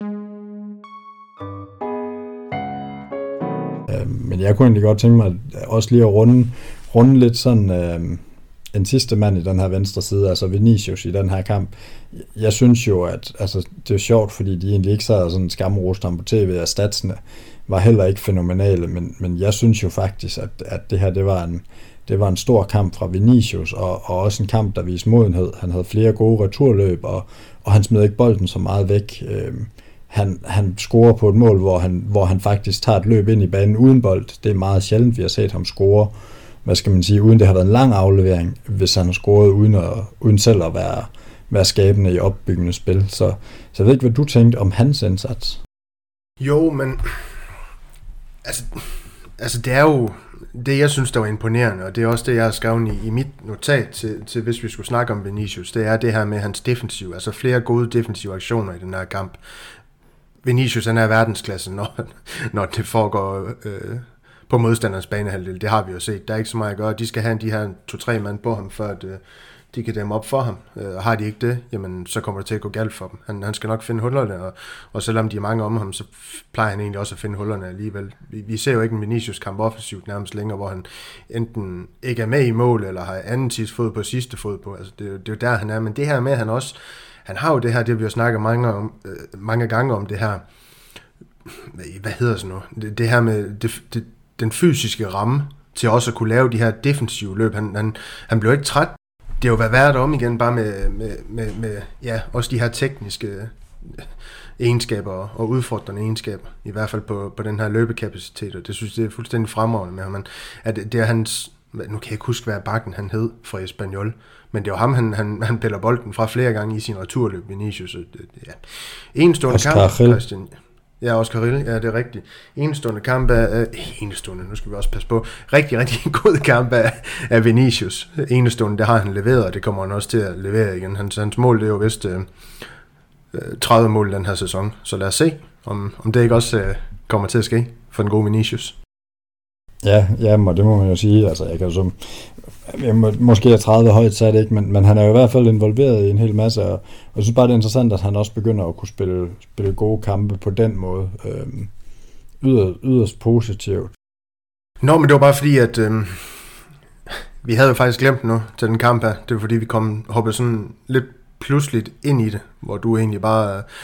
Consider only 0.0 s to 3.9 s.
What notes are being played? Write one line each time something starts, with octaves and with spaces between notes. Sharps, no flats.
G#3
C#6
G2 D6 D#6
B3 G#4 D#5 G#5
C#2 B4 F#5 C7
C#4 G#4 C#5
B2 D#3 F#3 A3 B3 C4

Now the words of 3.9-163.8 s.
Øhm, men jeg kunne egentlig godt tænke mig også lige at runde, runde lidt sådan... Øhm, en sidste mand i den her venstre side, altså Vinicius i den her kamp, jeg synes jo, at altså, det er sjovt, fordi de egentlig ikke sad sådan skamrost ham på tv, og statsene var heller ikke fænomenale, men, men jeg synes jo faktisk, at, at det her, det var en, det var en stor kamp fra Vinicius, og, og også en kamp, der viste modenhed. Han havde flere gode returløb, og, og han smed ikke bolden så meget væk. Øh, han, han scorer på et mål, hvor han, hvor han faktisk tager et løb ind i banen uden bold. Det er meget sjældent, vi har set ham score hvad skal man sige, uden det har været en lang aflevering, hvis han har scoret uden, at, uden selv at være, være skabende i opbyggende spil. Så, så jeg ved ikke, hvad du tænkte om hans indsats. Jo, men altså, altså det er jo det, jeg synes, der var imponerende, og det er også det, jeg har skrevet i, i mit notat til, til, hvis vi skulle snakke om Vinicius, det er det her med hans defensiv, altså flere gode defensive aktioner i den her kamp. Vinicius, han er verdensklasse, når, når det foregår øh, på modstanderens banehalvdel. Det har vi jo set. Der er ikke så meget at gøre. De skal have de her to-tre mand på ham, før at, de kan dæmme op for ham. Øh, og har de ikke det, jamen, så kommer det til at gå galt for dem. Han, han skal nok finde hullerne, og, og selvom de er mange om ham, så plejer han egentlig også at finde hullerne alligevel. Vi, vi ser jo ikke en Vinicius kamp offensivt nærmest længere, hvor han enten ikke er med i mål, eller har anden tids fod på sidste fod på. Altså, det, det er jo der, han er. Men det her med, at han også, han har jo det her, det vi har snakket mange, om, øh, mange gange om det her, hvad hedder sådan noget, det, det her med det, det, den fysiske ramme til også at kunne lave de her defensive løb. Han, han, han blev ikke træt. Det har jo været værd om igen, bare med, med, med, med ja, også de her tekniske egenskaber og udfordrende egenskaber, i hvert fald på, på den her løbekapacitet, og det synes jeg det er fuldstændig fremragende med ham. At det er hans, nu kan jeg ikke huske, hvad bakken han hed fra Espanyol, men det var ham, han, han, han piller bolden fra flere gange i sin returløb, Vinicius. Ja. En stående kamp, Christian. Ja, Oscar Rille, ja, det er rigtigt. Enestående kamp af, Øh, enestående, nu skal vi også passe på, rigtig, rigtig god kamp af, af Vinicius. Enestående, det har han leveret, og det kommer han også til at levere igen. Hans, hans mål, det er jo vist øh, øh 30 mål den her sæson, så lad os se, om, om det ikke også øh, kommer til at ske for den gode Vinicius. Ja, ja, og det må man jo sige. Altså, jeg kan jo som, jeg må, måske er 30 højt sat, ikke, men, men han er jo i hvert fald involveret i en hel masse, og, og jeg synes bare, det er interessant, at han også begynder at kunne spille, spille gode kampe på den måde. Øhm, yder, yderst positivt. Nå, men det var bare fordi, at øhm, vi havde jo faktisk glemt nu til den kamp her. Det var fordi, vi kom hoppede sådan lidt pludseligt ind i det, hvor du egentlig bare,